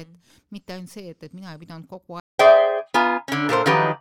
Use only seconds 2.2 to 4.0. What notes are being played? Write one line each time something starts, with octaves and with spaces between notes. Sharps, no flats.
G#4 C5 D5 E5 G5
B3 F4 G#5 A#5
D3 C#4
A#2 A4 A#4 C5
D#3 F3 F#3 D#4 G4 B4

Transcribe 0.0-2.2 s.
et mm. mitte ainult see, et, et mina ei pidanud kogu